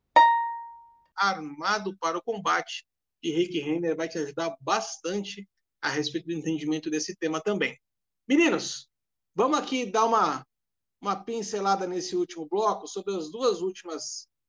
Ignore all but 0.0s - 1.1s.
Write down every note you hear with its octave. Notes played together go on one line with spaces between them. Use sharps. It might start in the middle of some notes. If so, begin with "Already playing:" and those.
A#5